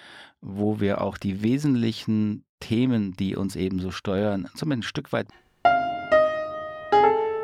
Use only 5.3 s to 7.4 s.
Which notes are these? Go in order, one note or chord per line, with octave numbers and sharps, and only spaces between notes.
F5
D#5
G#4
A4